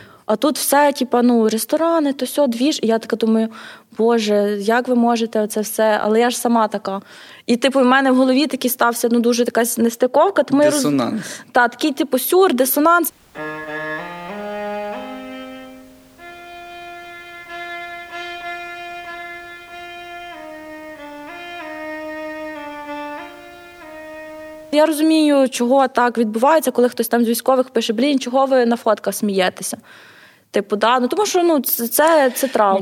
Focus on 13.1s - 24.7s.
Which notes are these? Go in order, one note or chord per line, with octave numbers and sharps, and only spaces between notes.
D#3
D#3
F3
G#3
C4
F4
F4
F4
F4
F4
F4
D#4
D4
F4
D#4
D4
D4
F4
D#4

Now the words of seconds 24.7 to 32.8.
Я розумію, чого так відбувається, коли хтось там з військових пише: Блін, чого ви на фотках смієтеся? Типу, да, ну тому що ну це це травма.